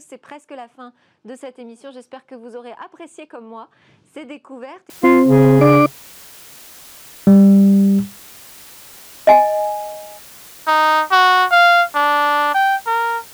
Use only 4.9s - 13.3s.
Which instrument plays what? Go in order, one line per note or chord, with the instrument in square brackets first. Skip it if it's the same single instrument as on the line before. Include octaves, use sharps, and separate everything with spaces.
[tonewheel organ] C4 [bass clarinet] F4
[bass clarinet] C#3
[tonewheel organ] D4 D5 D6
[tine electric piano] G3
[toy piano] D#5 G#5
[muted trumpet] D#4
F#4
F5
D4
G5
A#4